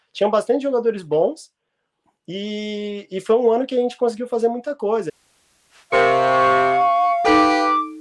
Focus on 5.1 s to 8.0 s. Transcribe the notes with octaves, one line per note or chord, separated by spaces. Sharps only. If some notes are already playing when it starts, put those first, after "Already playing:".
C3 A#4 F5 C6 C#6
D#4 G4 A4 B4 D6